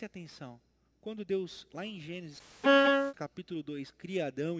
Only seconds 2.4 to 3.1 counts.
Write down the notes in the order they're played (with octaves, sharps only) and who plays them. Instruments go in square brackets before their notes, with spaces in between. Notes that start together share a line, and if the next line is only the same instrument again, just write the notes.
[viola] C#4